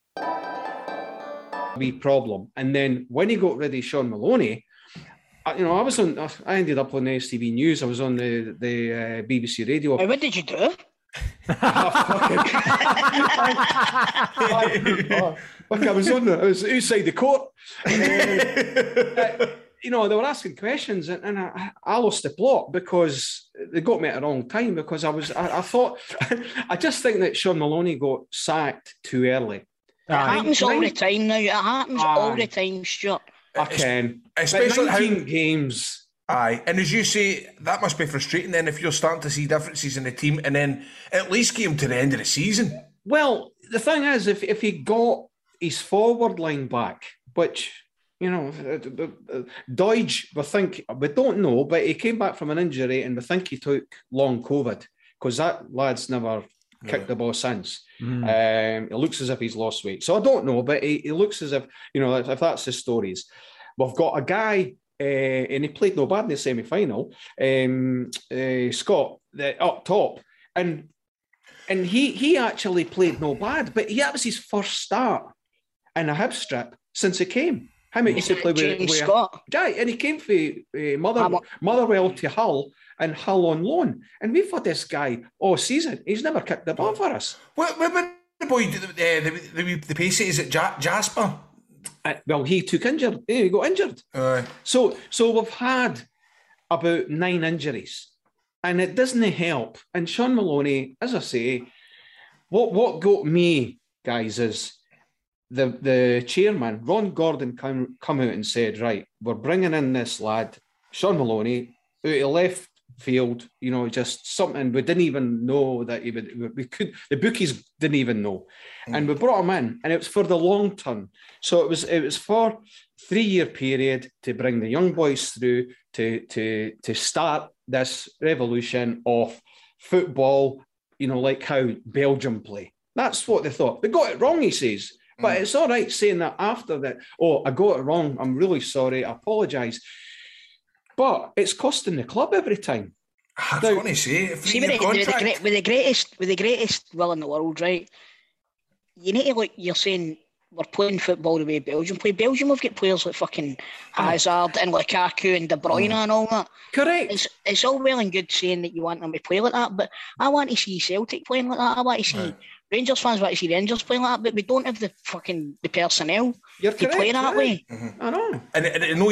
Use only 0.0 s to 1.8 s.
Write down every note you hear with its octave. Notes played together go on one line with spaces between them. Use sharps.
G5
E4 A5
G5
C4
A5
A3 G5
D4
G3 A5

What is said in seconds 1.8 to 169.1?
wee problem. And then when he got rid of Shaun Maloney, I, you know, I was on, I ended up on the STV News. I was on the, the uh, BBC radio. Now, what did you do? Look, I was on the, I was outside the court. Uh, you know, they were asking questions, and, and I, I lost the plot because they got me at the wrong time. Because I was, I, I thought, I just think that Shaun Maloney got sacked too early. It happens all the time now. It happens Aye. all the time, Stuart. I can, especially but how- games. Aye, and as you say, that must be frustrating then if you're starting to see differences in the team and then at least get him to the end of the season. Well, the thing is, if if he got his forward line back, which you know, uh, we think we don't know, but he came back from an injury, and we think he took long COVID because that lad's never kicked the ball since. Um, it looks as if he's lost weight, so I don't know, but it, he looks as if you know if, if that's his stories. We've got a guy. Uh, and he played no bad in the semi-final. Um, uh, Scott, the, up top, and and he he actually played no bad, but he that was his first start in a hip strip since he came. Him used to play with, James with Scott. Right, and he came for uh, Mother Hammer. Motherwell to Hull and Hull on loan, and we've had this guy all season. He's never kicked the ball for us. What, what about the boy, the, the, the, the the pace is it ja- Jasper? Well, he took injured. He got injured. Aye. So, so we've had about nine injuries, and it doesn't help. And Shaun Maloney, as I say, what what got me, guys, is the the chairman Ron Gordon come come out and said, right, we're bringing in this lad, Shaun Maloney, who of left field. You know, just something we didn't even know that he would. We could the bookies didn't even know, hmm. and we brought him in, and it was for the long term. So it was it was for three year period to bring the young boys through to to to start this revolution of football. You know, like how Belgium play. That's what they thought. They got it wrong, he says. But hmm. it's all right saying that after that. Oh, I got it wrong. I'm really sorry. I apologise. But it's costing the club every time. Ah, I was Now- going to say, if See, with the, with, the with the greatest, with the greatest will in the world, right? You need to like you're saying we're playing football the way Belgium play. Belgium we've got players like fucking oh. Hazard and Lukaku and De Bruyne mm. and all that. Correct. It's it's all well and good saying that you want them to play like that, but I want to see Celtic playing like that. I want to see Rangers fans want to see Rangers playing like that, but we don't have the fucking the personnel You're to correct. play that aye. way. Mm-hmm. I know. and, and, and not